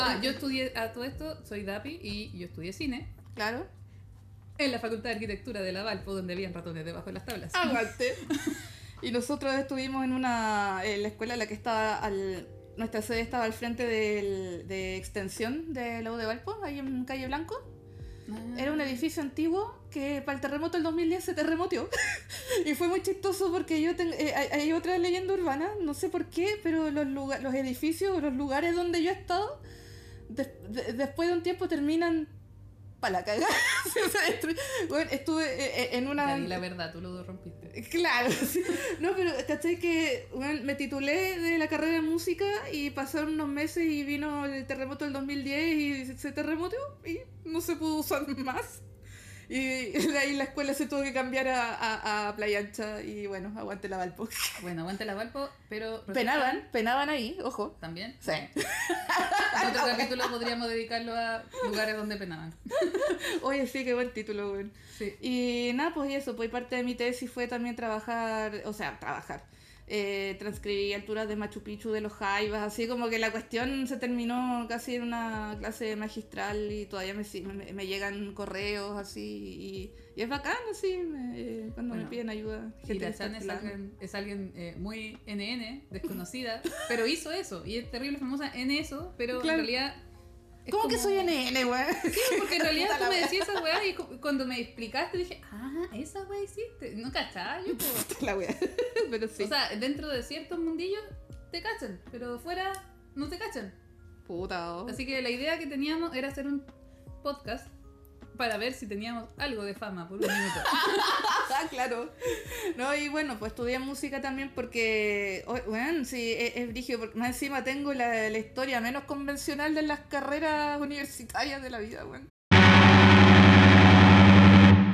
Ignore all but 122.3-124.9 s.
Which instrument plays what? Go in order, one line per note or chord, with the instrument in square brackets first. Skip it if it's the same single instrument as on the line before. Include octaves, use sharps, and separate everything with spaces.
[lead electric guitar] G2 F#3